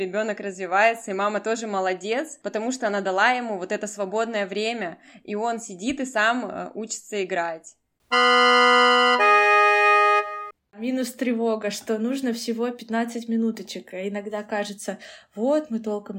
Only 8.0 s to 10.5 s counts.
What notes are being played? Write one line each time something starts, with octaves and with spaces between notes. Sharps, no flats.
B3 B5 C6 F6
G#4 D#5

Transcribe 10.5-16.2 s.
Минус тревога, что нужно всего 15 минуточек. А иногда кажется, вот, мы толком